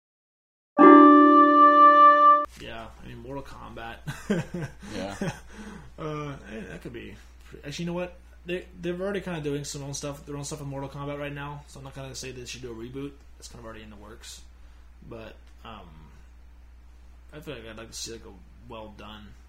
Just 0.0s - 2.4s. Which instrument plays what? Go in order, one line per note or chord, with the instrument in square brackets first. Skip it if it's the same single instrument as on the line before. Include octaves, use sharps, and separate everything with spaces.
[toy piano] D4 E4 F#4 [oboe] D5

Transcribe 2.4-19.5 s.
yeah. I mean, Mortal Kombat. Yeah. Uh, eh, that could be. Actually, you know what? They they're already kind of doing some own stuff, their own stuff in Mortal Kombat right now. So I'm not gonna say they should do a reboot. It's kind of already in the works. But um, I feel like I'd like to see like a well done